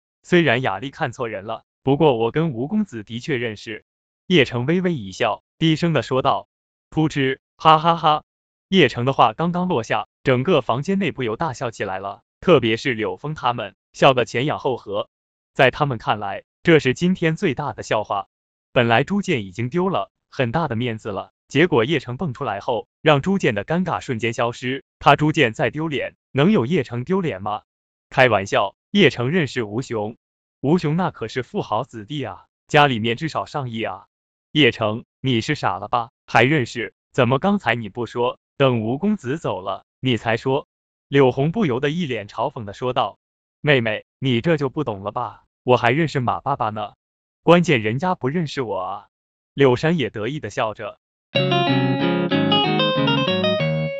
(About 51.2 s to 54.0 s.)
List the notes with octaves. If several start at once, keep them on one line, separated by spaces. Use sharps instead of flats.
C#2 C#3 F#3 C#5
F4
C2 C3 F#3 C#4
C#2 C#3 F3
G#2 D#3 F#3 C#4
G#4
D#2 D#3 G#3 F#4
C5
D#2 C#3 G#3
A#4
C5
G#2 F#3 C#5
D#5
D#2 D#3 C#5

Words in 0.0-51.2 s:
虽然雅丽看错人了，不过我跟吴公子的确认识。叶城微微一笑，低声的说道。噗嗤，哈哈哈。叶城的话刚刚落下。整个房间内不由大笑起来了，特别是柳峰他们，笑得前仰后合。在他们看来，这是今天最大的笑话。本来朱建已经丢了很大的面子了，结果叶城蹦出来后，让朱建的尴尬瞬间消失。他朱建再丢脸，能有叶城丢脸吗？开玩笑，叶城认识吴雄，吴雄那可是富豪子弟啊，家里面至少上亿啊。叶城，你是傻了吧？还认识？怎么刚才你不说？等吴公子走了。你才说，柳红不由得一脸嘲讽的说道：“妹妹，你这就不懂了吧？我还认识马爸爸呢，关键人家不认识我啊。柳山也得意的笑着，